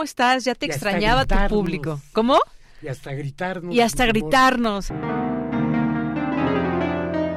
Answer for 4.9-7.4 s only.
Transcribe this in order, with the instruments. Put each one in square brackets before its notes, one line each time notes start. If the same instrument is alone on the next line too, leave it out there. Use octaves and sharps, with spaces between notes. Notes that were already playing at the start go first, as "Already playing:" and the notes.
Already playing: [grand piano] D2 C3 D#3 G3
[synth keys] A#3
A3 B3
[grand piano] D2 C3 D#3 G3 [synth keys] A#3
[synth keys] A#3
A#3
C4 D4
E4
[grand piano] F1 F2 C3 F3 [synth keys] C#4 D#4
[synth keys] G#4
G4
F#4
F4
D4 E4
D#4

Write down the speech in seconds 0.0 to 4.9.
estás? Ya te extrañaba tu público. ¿Cómo? Y hasta gritarnos. Y hasta gritarnos,